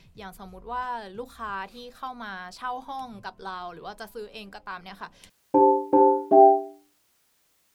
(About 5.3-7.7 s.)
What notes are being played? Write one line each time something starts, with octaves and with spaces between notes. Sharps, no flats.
D4 G4 C5 A5
D4 G4 C5 A5
D4 G4 E5 G5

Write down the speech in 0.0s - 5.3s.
อย่างสมมุติว่าลูกค้าที่เข้ามาเช่าห้องกับเรา หรือว่าจะซื้อเองก็ตามเนี่ยค่ะ